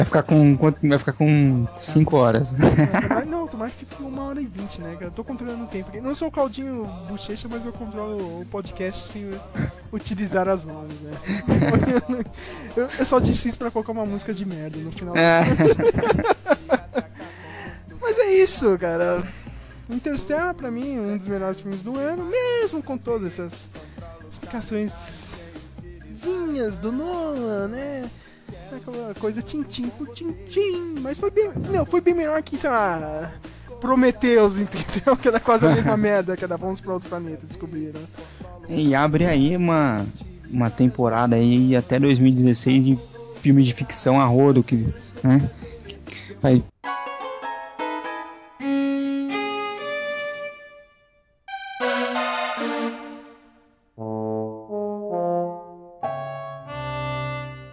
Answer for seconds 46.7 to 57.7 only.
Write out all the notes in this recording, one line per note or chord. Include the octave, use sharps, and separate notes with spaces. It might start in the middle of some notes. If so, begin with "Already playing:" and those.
C#5 F#5 G#5 B5
C#5
G4 A4 C5
E5 G#5 A#5
D#4 A4 B4 E5
E4 D#5 G#5 A5
C#4
G#4
D5
G5
B3 B4 C#5 E5 F#5 G6
D#5 F5 F#5 A5 C6 D#6
A#3 D4
A2
G#3
F3
C#3 C#5 E5 G5
C2 C3 D4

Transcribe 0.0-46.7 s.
ficar com. quanto- Vai ficar com 5 horas. Não, tomara que fique uma hora e vinte, né, cara? Eu tô controlando o tempo. Não sou o Caldinho Bochecha, mas eu controlo o podcast sem utilizar as mãos, né? Eu, eu só disse isso pra colocar uma música de merda no final. É. Mas é isso, cara. Interstellar, pra mim, um dos melhores filmes do ano, mesmo com todas essas explicações do Nolan, né? Aquela coisa tintim por tintim. Mas foi bem, meu, foi bem melhor que, sei lá, Prometheus, entendeu? Que era quase a mesma merda que era Vamos pra outro planeta, descobriram. E abre aí uma, uma temporada aí até 2016 de filmes de ficção a rodo que, né? Vai,